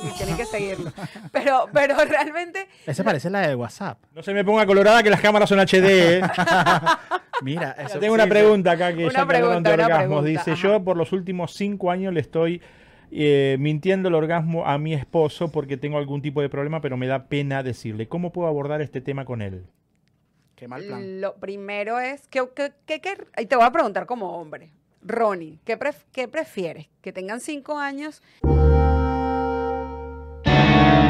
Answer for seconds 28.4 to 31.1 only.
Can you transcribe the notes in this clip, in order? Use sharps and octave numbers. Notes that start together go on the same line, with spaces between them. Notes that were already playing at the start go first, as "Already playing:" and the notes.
D2 C4 A#4
C#2 D#3 A3 D4 D#4 F#4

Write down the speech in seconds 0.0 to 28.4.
Y tienen que seguirlo. Pero, pero realmente. Ese parece la de WhatsApp. No se me ponga colorada que las cámaras son HD. ¿eh? Mira, eso Tengo una sí, pregunta acá que ya que de pregunta, una orgasmos. pregunta, Dice, ajá. yo por los últimos cinco años le estoy eh, mintiendo el orgasmo a mi esposo porque tengo algún tipo de problema, pero me da pena decirle. ¿Cómo puedo abordar este tema con él? Qué mal plan. Lo primero es. que y te voy a preguntar como hombre. Ronnie, ¿qué, pref- qué prefieres? ¿Que tengan cinco años